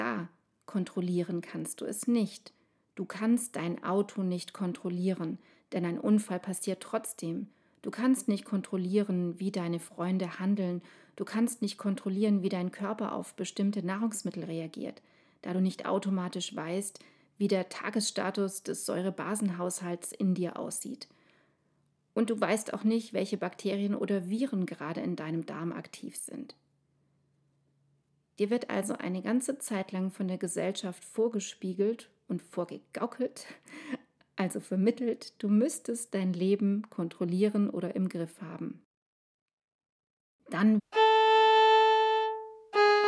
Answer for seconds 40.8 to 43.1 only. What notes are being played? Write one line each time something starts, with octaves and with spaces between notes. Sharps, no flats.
A4
G#4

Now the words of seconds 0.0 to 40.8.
da kontrollieren kannst du es nicht. Du kannst dein Auto nicht kontrollieren, denn ein Unfall passiert trotzdem. Du kannst nicht kontrollieren, wie deine Freunde handeln. Du kannst nicht kontrollieren, wie dein Körper auf bestimmte Nahrungsmittel reagiert, da du nicht automatisch weißt, wie der Tagesstatus des Säurebasenhaushalts in dir aussieht. Und du weißt auch nicht, welche Bakterien oder Viren gerade in deinem Darm aktiv sind. Dir wird also eine ganze Zeit lang von der Gesellschaft vorgespiegelt und vorgegaukelt, also vermittelt, du müsstest dein Leben kontrollieren oder im Griff haben. Dann